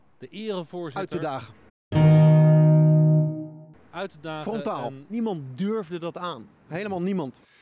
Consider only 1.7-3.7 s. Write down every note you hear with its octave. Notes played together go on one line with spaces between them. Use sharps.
B2 D#3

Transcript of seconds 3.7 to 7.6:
Uit te dagen. Frontaal. En... Niemand durfde dat aan. Helemaal niemand.